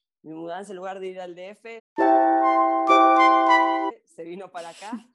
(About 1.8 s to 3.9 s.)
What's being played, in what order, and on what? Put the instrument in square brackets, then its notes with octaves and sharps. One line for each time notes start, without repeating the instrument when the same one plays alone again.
[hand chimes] E4 G4 C5 E5 G5 [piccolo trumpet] A5
[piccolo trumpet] C6
[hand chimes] E4 G4 C5 E5 G5 [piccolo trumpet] D6
[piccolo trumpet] C6
B5